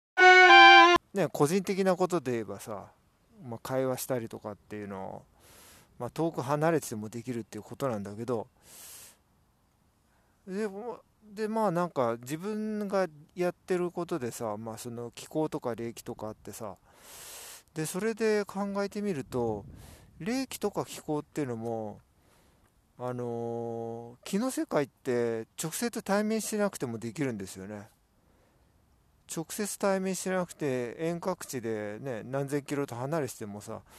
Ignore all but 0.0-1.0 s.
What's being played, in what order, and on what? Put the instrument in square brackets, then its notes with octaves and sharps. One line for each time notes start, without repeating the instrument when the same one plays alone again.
[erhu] F#4 [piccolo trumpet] F#5
[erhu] F4 [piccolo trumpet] G5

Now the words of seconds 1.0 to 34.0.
ね個人的なことで言えばさ、まあ、会話したりとかっていうのを、まあ、遠く離れててもできるっていうことなんだけどででまあなんか自分がやってることでさ、まあ、その気候とか霊気とかあってさでそれで考えてみると霊気とか気候っていうのもあのー、気の世界って直接対面してなくてもできるんですよね。直接対面しなくて遠隔地でね何千キロと離れててもさ